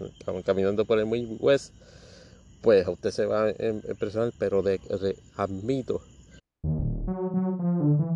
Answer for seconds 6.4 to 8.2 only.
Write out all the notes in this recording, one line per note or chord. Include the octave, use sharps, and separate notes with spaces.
D#2
D#1
F#3
F#3
F3
D3
E3